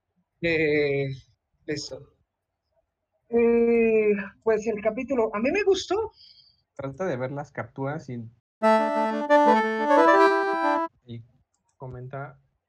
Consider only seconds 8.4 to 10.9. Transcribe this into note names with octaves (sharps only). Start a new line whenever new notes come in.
A3 E5
D4
A3
D4
D4 D5
A3 B4
A4
A3
D4
C#5
E4 B4
D5
G4
G5
E4
E4
D4